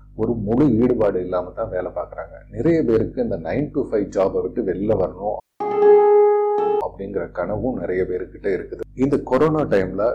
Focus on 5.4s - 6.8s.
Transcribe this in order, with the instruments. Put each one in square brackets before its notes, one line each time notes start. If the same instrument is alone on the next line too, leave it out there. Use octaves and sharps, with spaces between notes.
[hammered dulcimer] G#4
A4
G#4
A4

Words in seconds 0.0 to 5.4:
ஒரு முழு ஈடுபாடு இல்லாமல் தான் வேலை பார்க்குறாங்க. நிறைய பேருக்கு இந்த நைன் டு ஃபைவ் ஜாபை விட்டு வெளில வரணும்